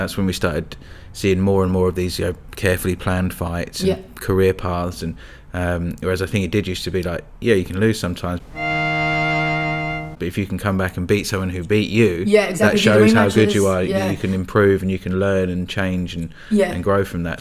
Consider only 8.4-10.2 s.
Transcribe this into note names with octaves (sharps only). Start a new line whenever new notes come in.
D#3 F5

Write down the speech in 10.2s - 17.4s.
but if you can come back and beat someone who beat you, Yeah, exactly. that shows how good you are. You- yeah. You can improve and you can learn and change and Yeah. and grow from that.